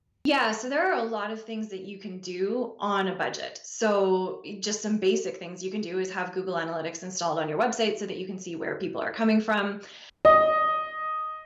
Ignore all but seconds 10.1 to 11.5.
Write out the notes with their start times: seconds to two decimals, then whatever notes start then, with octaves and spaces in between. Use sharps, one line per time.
10.25 D#5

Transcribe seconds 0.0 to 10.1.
Yeah, so there are a lot of things that you can do on a budget. So, just some basic things you can do is have Google Analytics installed on your website so that you can see where people are coming from